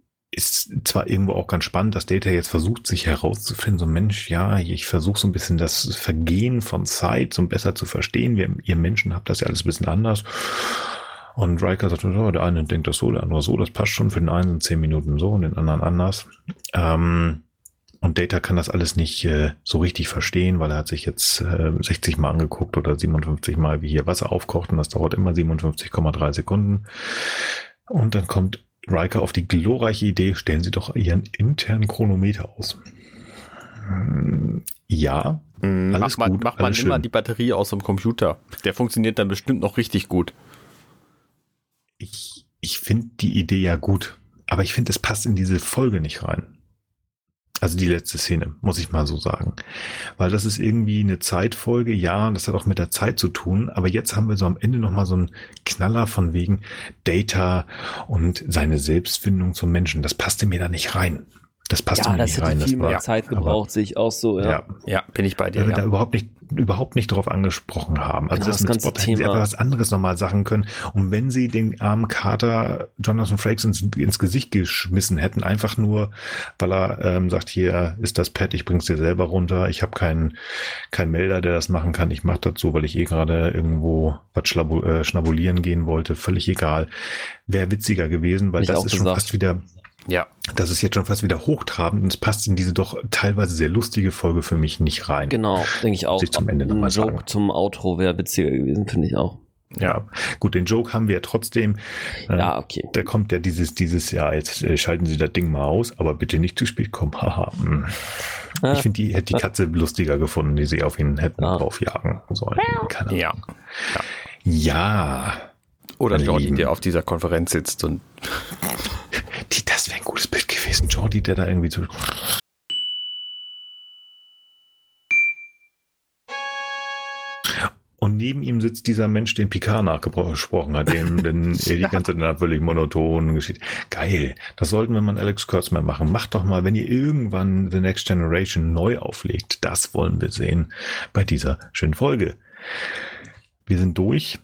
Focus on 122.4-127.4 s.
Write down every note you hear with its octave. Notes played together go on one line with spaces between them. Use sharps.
F#7
D7
C#5 G#5